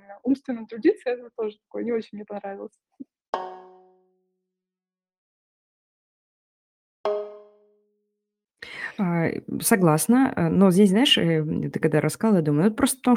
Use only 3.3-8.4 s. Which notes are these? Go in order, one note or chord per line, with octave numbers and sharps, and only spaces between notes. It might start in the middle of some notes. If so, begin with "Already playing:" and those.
F#3
G#3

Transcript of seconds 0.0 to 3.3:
умственно трудиться, это тоже такое не очень мне понравилось.